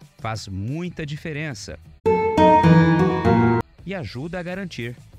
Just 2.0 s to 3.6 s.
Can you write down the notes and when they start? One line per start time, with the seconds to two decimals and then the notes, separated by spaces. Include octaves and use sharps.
2.06 A4
2.37 D#4
2.63 E3
2.99 F#4
3.25 A#2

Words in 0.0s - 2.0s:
faz muita diferença